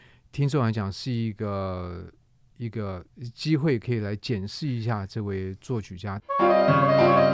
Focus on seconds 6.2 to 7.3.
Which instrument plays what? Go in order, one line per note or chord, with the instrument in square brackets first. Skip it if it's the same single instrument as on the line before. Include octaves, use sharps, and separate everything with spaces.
[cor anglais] C#5
[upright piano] G3 C4 F4
[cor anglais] D#5
D#5
[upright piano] C#3 [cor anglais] C#5
[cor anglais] C#5
D#5
[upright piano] G3 C4 F4
[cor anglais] C#5
D#5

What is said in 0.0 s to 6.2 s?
听众来讲是一个一个机会，可以来检视一下这位作曲家。